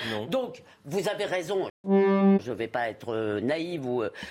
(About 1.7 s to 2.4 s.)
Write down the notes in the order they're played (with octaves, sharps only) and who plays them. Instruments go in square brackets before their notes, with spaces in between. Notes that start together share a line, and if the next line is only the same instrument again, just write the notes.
[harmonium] G3